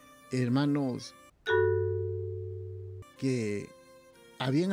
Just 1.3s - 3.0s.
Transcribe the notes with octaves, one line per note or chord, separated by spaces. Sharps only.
G2 F#4 G4 A4 F#6